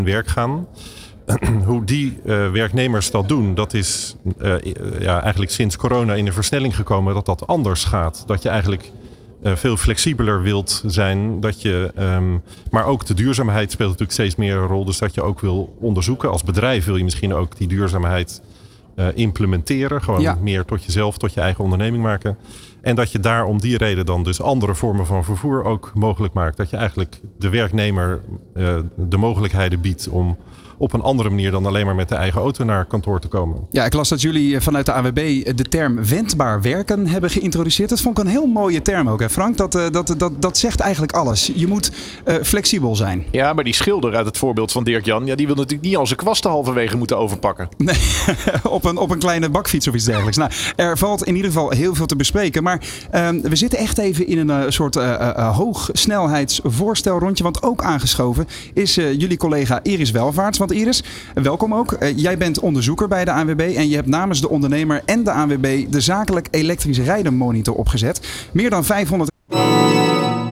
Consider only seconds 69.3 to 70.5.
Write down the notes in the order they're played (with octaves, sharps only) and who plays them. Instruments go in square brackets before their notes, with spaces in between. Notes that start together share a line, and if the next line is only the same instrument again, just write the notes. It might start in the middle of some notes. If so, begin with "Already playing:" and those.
[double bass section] A#2 [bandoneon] D3 F#3 [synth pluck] E3 [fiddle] B3 E6